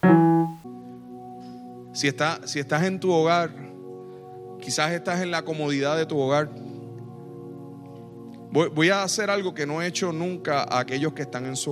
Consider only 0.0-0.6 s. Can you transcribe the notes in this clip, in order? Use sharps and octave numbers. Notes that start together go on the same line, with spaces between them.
F#3
E3